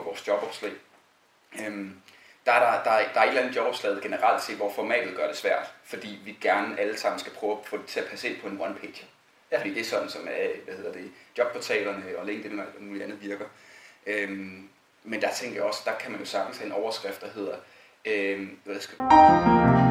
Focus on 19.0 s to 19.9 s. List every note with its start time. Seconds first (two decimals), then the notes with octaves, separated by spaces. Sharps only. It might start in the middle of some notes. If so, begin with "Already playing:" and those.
Already playing: C4
19.10 D#4 G5 A#5
19.28 F3
19.46 A#3
19.64 C3